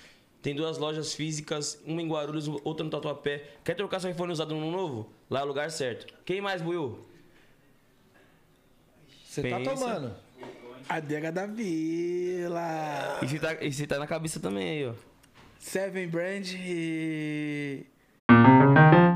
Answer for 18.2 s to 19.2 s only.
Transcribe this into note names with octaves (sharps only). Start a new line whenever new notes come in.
A#2
C3
C#3
D#3
F3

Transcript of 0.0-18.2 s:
Tem duas lojas físicas, uma em Guarulhos, outra no Tatuapé. Quer trocar seu iPhone usado no novo? Lá é o lugar certo. Quem mais, Buiu? Você tá Pensa. tomando. Adega da Vila. E você tá, e você tá na cabeça também aí, ó. Seven Brand e...